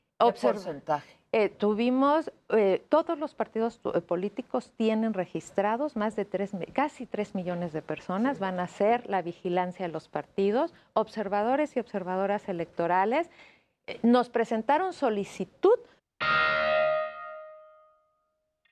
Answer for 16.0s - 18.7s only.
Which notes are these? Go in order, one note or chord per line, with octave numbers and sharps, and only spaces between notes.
D#5 F5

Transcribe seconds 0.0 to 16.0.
¿Qué porcentaje? Eh, tuvimos, eh, todos los partidos eh, políticos tienen registrados más de tres, casi tres millones de personas, van a hacer la vigilancia de los partidos, observadores y observadoras electorales. nos presentaron solicitud